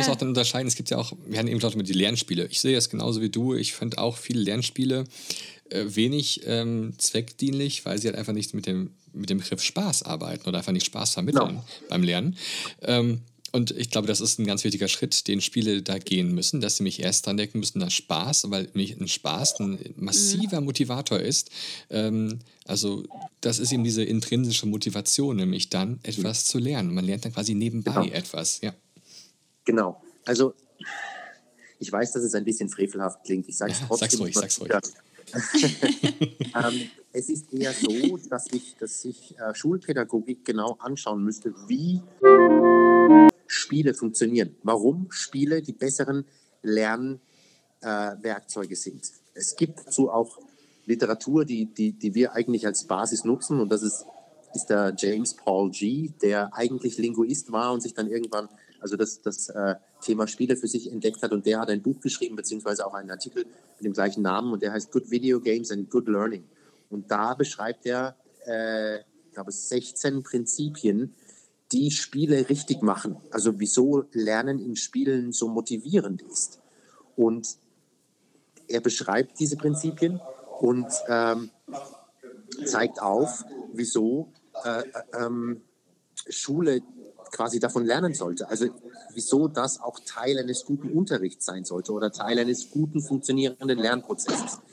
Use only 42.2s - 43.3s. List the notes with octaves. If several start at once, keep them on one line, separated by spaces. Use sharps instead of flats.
C3 F3 A#3 G4
F4
D#4
F4
D3 A3 D#4